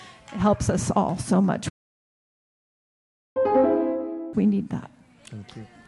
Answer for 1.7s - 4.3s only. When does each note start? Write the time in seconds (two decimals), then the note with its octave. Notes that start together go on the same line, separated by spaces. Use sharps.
3.36 C5
3.45 G#4
3.54 C4
3.64 E4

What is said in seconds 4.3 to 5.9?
We need that. Thank you.